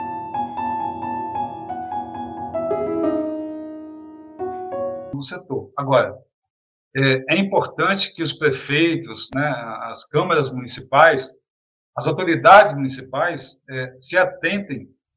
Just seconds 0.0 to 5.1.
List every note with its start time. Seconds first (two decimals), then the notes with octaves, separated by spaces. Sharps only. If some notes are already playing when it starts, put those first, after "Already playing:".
Already playing: A5
0.34 G#5
0.57 A5
0.80 G#5
1.02 A5
1.35 G#5
1.69 F#5
1.91 G#5
2.14 G#5
2.37 G#5
2.54 E5
2.71 G#4
2.86 E4
3.03 D#4
4.39 F#4
4.72 C#5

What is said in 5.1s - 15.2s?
no setor. Agora, é, é importante que os prefeitos, né, as câmaras municipais, as autoridades municipais é, se atentem